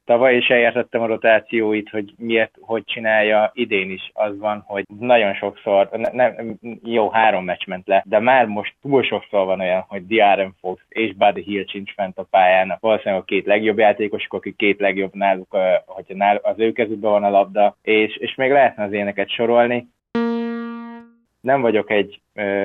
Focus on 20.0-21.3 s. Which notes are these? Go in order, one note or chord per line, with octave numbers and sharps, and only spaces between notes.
A#3